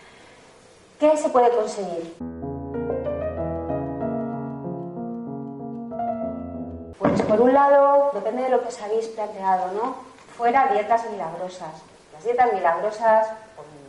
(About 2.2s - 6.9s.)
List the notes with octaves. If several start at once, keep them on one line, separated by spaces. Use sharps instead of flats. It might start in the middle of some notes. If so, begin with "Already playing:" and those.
Already playing: E2
C#3
E2 A#4
C5
E1 D5
D#5
E3 E5
C#3 D#5
A#3 E5
C#3
F3
A#3
C#3
A#3
A#3 E5
F5
E5
F2
E2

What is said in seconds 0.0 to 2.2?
¿Qué se puede conseguir?